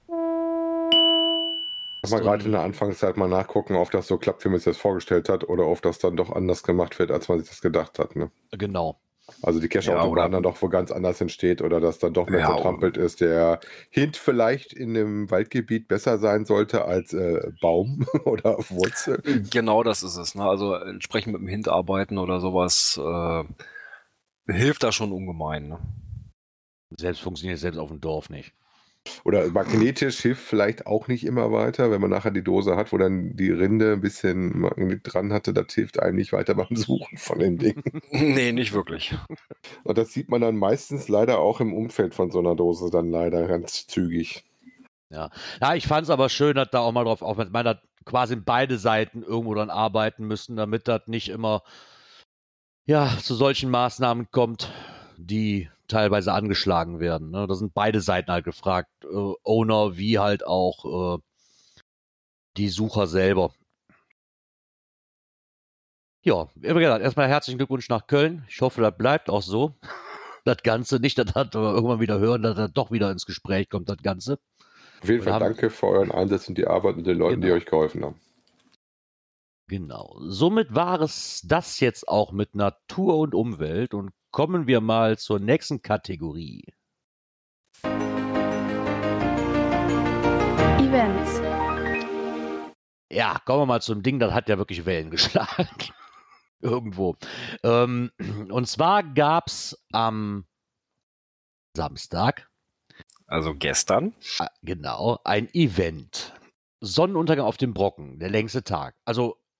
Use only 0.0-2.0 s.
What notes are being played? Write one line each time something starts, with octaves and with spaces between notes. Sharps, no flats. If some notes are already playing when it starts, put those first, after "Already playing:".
E4
F#7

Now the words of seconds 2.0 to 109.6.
Ich sag mal, gerade in der Anfangszeit mal nachgucken, ob das so klappt, wie man sich das vorgestellt hat, oder ob das dann doch anders gemacht wird, als man sich das gedacht hat. Ne? Genau. Also die Cache-Autobahn ja, dann doch wo ganz anders entsteht oder dass dann doch mehr ja, vertrampelt ist. Der Hint vielleicht in einem Waldgebiet besser sein sollte als äh, Baum oder Wurzel. Genau das ist es. Ne? Also entsprechend mit dem Hint arbeiten oder sowas äh, hilft da schon ungemein. Ne? Selbst funktioniert selbst auf dem Dorf nicht. Oder magnetisch hilft vielleicht auch nicht immer weiter, wenn man nachher die Dose hat, wo dann die Rinde ein bisschen Magnet dran hatte, das hilft einem nicht weiter beim Suchen von dem Ding. nee, nicht wirklich. Und das sieht man dann meistens leider auch im Umfeld von so einer Dose dann leider ganz zügig. Ja, ja ich fand es aber schön, dass da auch mal drauf aufmerksam, ich meine, quasi beide Seiten irgendwo dann arbeiten müssen, damit das nicht immer ja, zu solchen Maßnahmen kommt, die teilweise angeschlagen werden. Ne? Da sind beide Seiten halt gefragt, äh, Owner wie halt auch äh, die Sucher selber. Ja, wie gesagt, erstmal herzlichen Glückwunsch nach Köln. Ich hoffe, das bleibt auch so. Das Ganze, nicht, dass das irgendwann wieder hören, dass das doch wieder ins Gespräch kommt, das Ganze. Auf jeden Fall danke für euren Einsatz und die Arbeit mit den Leuten, genau. die euch geholfen haben. Genau. Somit war es das jetzt auch mit Natur und Umwelt und Kommen wir mal zur nächsten Kategorie. Events. Ja, kommen wir mal zum Ding, das hat ja wirklich Wellen geschlagen. Irgendwo. Ähm, und zwar gab es am Samstag. Also gestern. Ah, genau, ein Event. Sonnenuntergang auf dem Brocken, der längste Tag. Also,